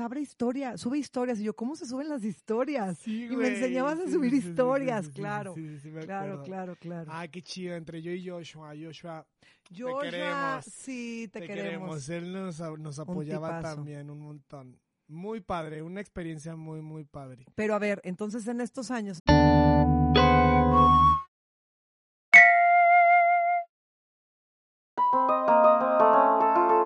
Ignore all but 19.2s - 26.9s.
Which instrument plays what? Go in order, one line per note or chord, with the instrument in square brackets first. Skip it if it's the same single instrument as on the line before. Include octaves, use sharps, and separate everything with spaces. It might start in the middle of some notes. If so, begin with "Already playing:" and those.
[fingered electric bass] D#2 D3 [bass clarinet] B3 [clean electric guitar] D4
[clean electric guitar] G#4 B4 C5 [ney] F#5
[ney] C#6
[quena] F5 [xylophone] A#6 B6 C#7
[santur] B5
C4
D#5
A#3
D#5
C4
A3
C#4
A4
F4
A4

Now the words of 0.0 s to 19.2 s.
abre historia, sube historias y yo, ¿cómo se suben las historias? y me enseñabas a subir historias, claro, claro, claro, claro. Ah, qué chido, entre yo y Joshua, Joshua, Joshua, te queremos, sí, te, queremos. Él nos, nos apoyaba también un montón. Muy padre, una experiencia muy, muy padre. Pero a ver, entonces en estos años,